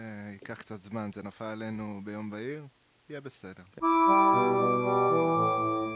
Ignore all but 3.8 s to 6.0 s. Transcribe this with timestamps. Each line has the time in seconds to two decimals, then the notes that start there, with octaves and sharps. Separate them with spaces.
3.83 E4 D6
4.08 G3
4.33 B2
4.58 B2
4.84 G3
5.09 E3
5.34 A2
5.60 A2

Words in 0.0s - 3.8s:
ייקח קצת זמן, זה נפל עלינו ביום בהיר, יהיה בסדר.